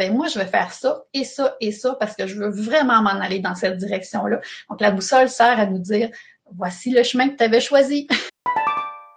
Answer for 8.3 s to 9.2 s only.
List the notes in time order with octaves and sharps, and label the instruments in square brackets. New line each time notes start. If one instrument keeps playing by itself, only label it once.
[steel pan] B5
A5
D6
D6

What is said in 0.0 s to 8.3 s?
ben moi, je vais faire ça et ça et ça parce que je veux vraiment m'en aller dans cette direction-là donc, la boussole sert à nous dire, voici le chemin que tu avais choisi.